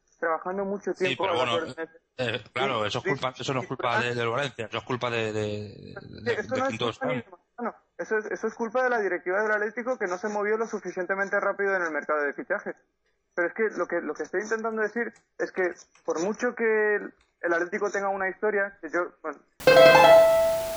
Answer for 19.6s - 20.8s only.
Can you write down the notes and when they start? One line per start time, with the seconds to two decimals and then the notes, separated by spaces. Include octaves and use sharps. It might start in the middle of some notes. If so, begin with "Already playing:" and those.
19.67 C5
19.76 E5
19.85 C5
19.95 A5
20.04 E5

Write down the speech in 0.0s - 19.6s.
trabajando mucho Sí, tiempo. pero a la bueno, coordinación. eh, claro, eso es Sí, culpa, eso no es sí, culpa sí, de, del Valencia, eso es culpa de, de, Sí, de, eso no es culpa ni- eso es, eso es culpa de la directiva del Atlético que no se movió lo suficientemente rápido en el mercado de fichajes. Pero es que lo que lo que estoy intentando decir es que por mucho que el, Atlético tenga una historia, que yo bueno,